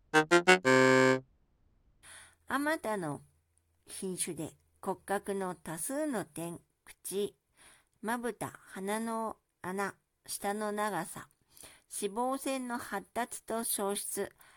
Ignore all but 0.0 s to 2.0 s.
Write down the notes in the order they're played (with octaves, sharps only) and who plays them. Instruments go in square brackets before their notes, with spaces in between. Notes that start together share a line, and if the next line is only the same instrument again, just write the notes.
[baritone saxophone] D#3
F3
F#3
C3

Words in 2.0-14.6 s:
あまたの品種で骨格の多数の点、口、まぶた、鼻の穴、下の長さ、脂肪線の発達と消失、